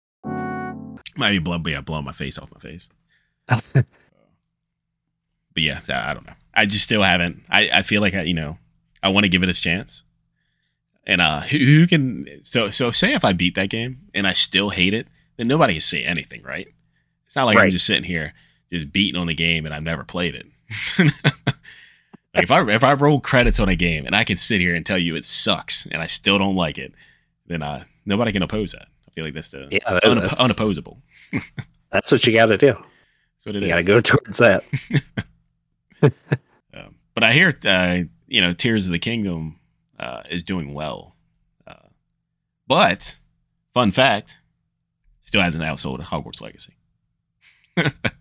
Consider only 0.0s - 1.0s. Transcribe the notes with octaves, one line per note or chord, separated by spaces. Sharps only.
F#2 D3 A3 C4 F#4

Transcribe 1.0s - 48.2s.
Might be blow, yeah, blowing my face off my face. but yeah, I don't know. I just still haven't. I, I feel like I, you know, I want to give it a chance. And uh, who, who can? So so say if I beat that game and I still hate it, then nobody can say anything, right? It's not like I'm just sitting here just beating on the game and I've never played it. like if I if I roll credits on a game and I can sit here and tell you it sucks and I still don't like it, then uh, nobody can oppose that. I feel like that's the Yeah, that- unop- that's, unopposable. that's what you got to do. That's what it You is. got to go towards that. Um, but I hear, uh, you know, Tears of the Kingdom uh, is doing well. Uh, but, fun fact, still hasn't outsold Hogwarts Legacy.